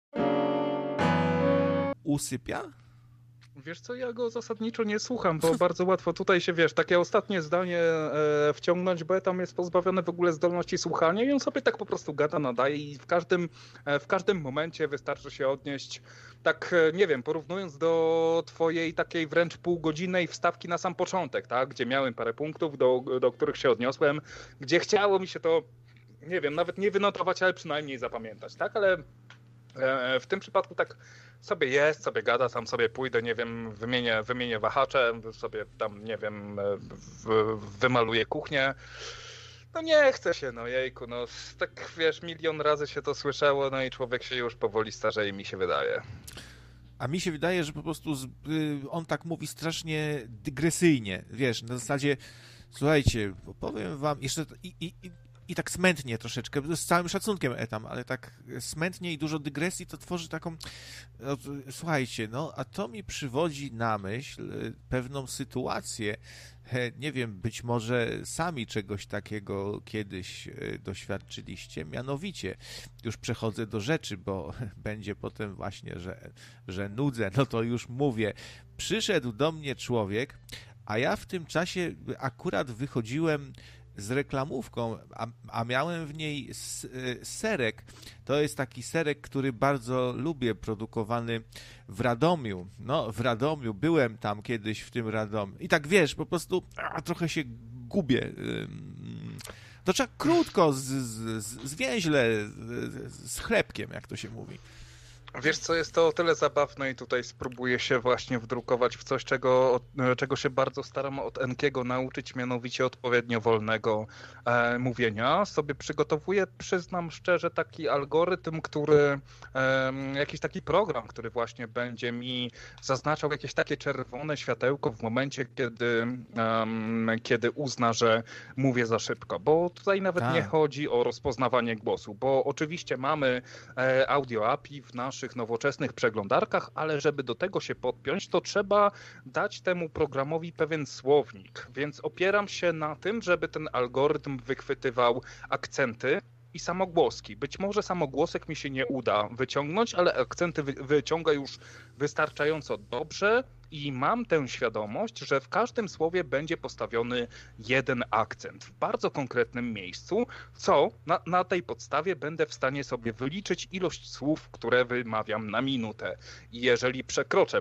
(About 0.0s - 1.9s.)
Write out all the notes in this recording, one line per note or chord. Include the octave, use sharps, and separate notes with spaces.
C#3 F#3 A#3 D4
F#2 E3 B3
C#4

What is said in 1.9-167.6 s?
usypia? Wiesz co, ja go zasadniczo nie słucham, bo bardzo łatwo tutaj się, wiesz, takie ostatnie zdanie e, wciągnąć, bo tam jest pozbawiony w ogóle zdolności słuchania i on sobie tak po prostu gada, nadaje i w każdym, e, w każdym momencie wystarczy się odnieść, tak, e, nie wiem, porównując do twojej takiej wręcz półgodzinnej wstawki na sam początek, tak, gdzie miałem parę punktów, do, do których się odniosłem, gdzie chciało mi się to nie wiem, nawet nie wynotować, ale przynajmniej zapamiętać, tak? Ale e, w tym przypadku tak sobie jest, sobie gada, sam sobie pójdę, nie wiem, wymienię, wymienię wahacze, sobie tam, nie wiem, e, wymaluję kuchnię. No nie chce się, no jejku, no tak wiesz, milion razy się to słyszało, no i człowiek się już powoli starzeje, mi się wydaje. A mi się wydaje, że po prostu z, y, on tak mówi strasznie dygresyjnie, wiesz, na zasadzie, słuchajcie, powiem wam, jeszcze i, i tak smętnie troszeczkę, z całym szacunkiem etam, ale tak smętnie i dużo dygresji to tworzy taką, no, słuchajcie, no, a to mi przywodzi na myśl e, pewną sytuację, e, nie wiem, być może sami czegoś takiego kiedyś e, doświadczyliście, mianowicie, już przechodzę do rzeczy, bo będzie potem właśnie, że, że nudzę, no to już mówię, przyszedł do mnie człowiek, a ja w tym czasie akurat wychodziłem z reklamówką, a, a, miałem w niej y, serek. To jest taki serek, który bardzo lubię, produkowany w Radomiu. No, w Radomiu, byłem tam kiedyś w tym Radomiu. I tak wiesz, po prostu a, trochę się gubię. To trzeba krótko, z, z, zwięźle, z chlebkiem, jak to się mówi. Wiesz co, jest to o tyle zabawne i tutaj spróbuję się właśnie wdrukować w coś, czego, czego się bardzo staram od Enkiego nauczyć, mianowicie odpowiednio wolnego e, mówienia. Sobie przygotowuję, przyznam szczerze, taki algorytm, który, e, jakiś taki program, który właśnie będzie mi zaznaczał jakieś takie czerwone światełko w momencie, kiedy, e, kiedy uzna, że mówię za szybko. Bo tutaj nawet tak. nie chodzi o rozpoznawanie głosu, bo oczywiście mamy e, audio API w naszym nowoczesnych przeglądarkach, ale żeby do tego się podpiąć, to trzeba dać temu programowi pewien słownik. Więc opieram się na tym, żeby ten algorytm wychwytywał akcenty, i samogłoski. Być może samogłosek mi się nie uda wyciągnąć, ale akcenty wy wyciąga już wystarczająco dobrze i mam tę świadomość, że w każdym słowie będzie postawiony jeden akcent w bardzo konkretnym miejscu, co na, na tej podstawie będę w stanie sobie wyliczyć ilość słów, które wymawiam na minutę. I jeżeli przekroczę,